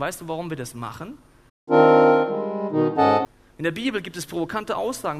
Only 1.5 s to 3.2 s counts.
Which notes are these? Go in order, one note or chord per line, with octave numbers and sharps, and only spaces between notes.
D#3 C4 D4 F4 A#4
G3 G#3
B2 D#3 D#4
G#2 C#4 A4 D#5 F#5 A5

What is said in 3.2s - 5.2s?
In der Bibel gibt es provokante Aussagen.